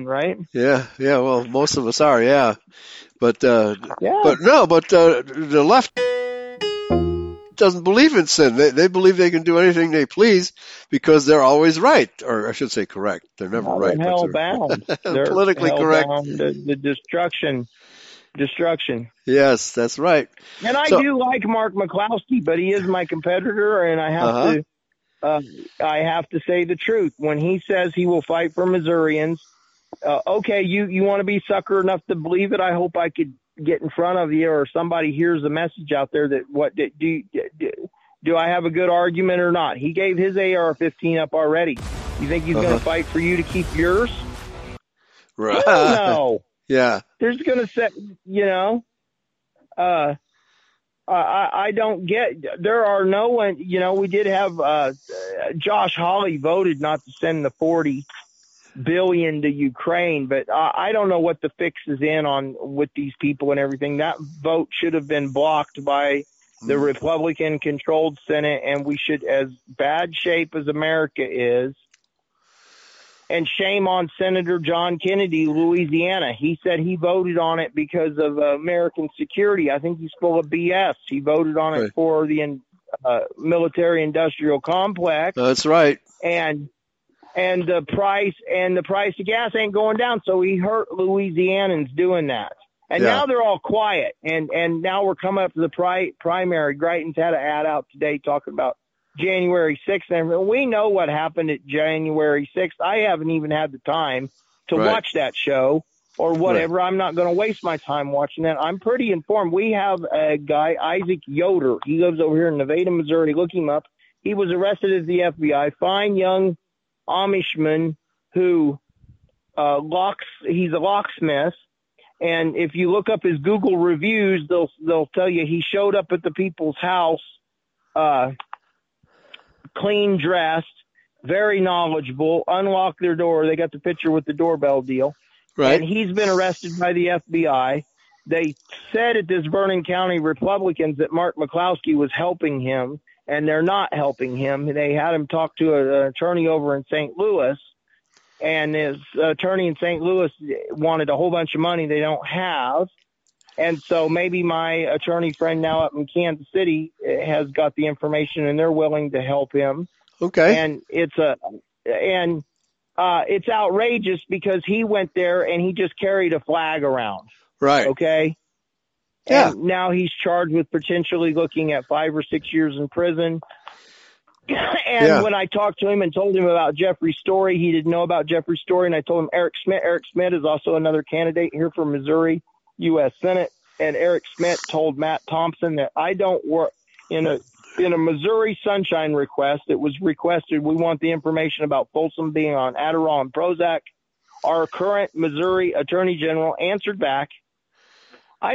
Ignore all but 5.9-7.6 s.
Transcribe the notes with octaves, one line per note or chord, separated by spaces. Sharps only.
B3
G#4
E2 F4